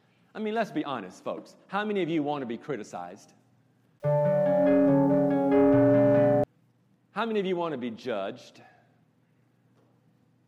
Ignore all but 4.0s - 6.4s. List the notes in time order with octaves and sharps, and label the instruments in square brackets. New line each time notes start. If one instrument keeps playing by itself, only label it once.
[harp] D3 [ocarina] D5
[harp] F#3
C#4
G#4
[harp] D3 [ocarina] C#5
[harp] F#3 [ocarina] D5
[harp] C#4 [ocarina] C#5 D5
[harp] G#4 [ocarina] D5
[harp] B2
G#3
B3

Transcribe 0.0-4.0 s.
I mean, let's be honest, folks. How many of you want to be criticized?